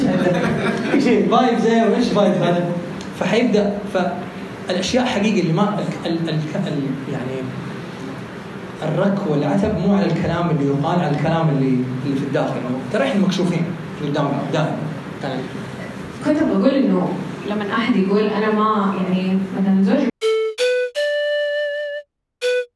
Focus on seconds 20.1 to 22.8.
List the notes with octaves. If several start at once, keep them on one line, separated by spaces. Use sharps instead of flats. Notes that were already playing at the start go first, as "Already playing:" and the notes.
A4
B4
D5
B4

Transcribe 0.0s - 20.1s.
هذا؟ إيش فايب زي وايش فايب هذا؟ فحيبدأ فالاشياء حقيقة اللي ما ال ال ال ال يعني الرك والعتب مو على الكلام اللي يقال على الكلام اللي اللي في الداخل. إنه ترى إحنا مكشوفين قدام دائما يعني كنت بقول إنه لما أحد يقول أنا ما يعني مثلا زوجي